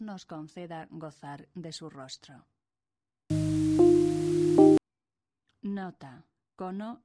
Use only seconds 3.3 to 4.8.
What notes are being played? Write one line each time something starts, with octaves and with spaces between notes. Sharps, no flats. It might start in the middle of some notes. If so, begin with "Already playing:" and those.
Already playing: G#1 G#2 D#3 D#4
F4
D#4 G4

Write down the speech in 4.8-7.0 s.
Nota. Cono